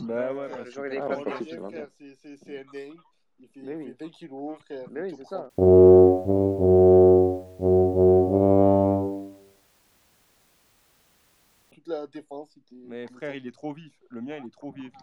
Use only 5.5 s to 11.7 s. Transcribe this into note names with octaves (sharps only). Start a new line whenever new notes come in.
F#2
G2
F#2
F#2
F#2
G2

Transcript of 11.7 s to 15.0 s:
toute la défense. Il mais frère, il est trop vif. Le mien, il est trop vif.